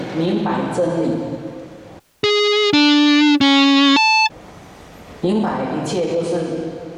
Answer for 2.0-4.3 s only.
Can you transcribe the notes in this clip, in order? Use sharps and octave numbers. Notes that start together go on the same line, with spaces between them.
G#4
D4
C#4
A5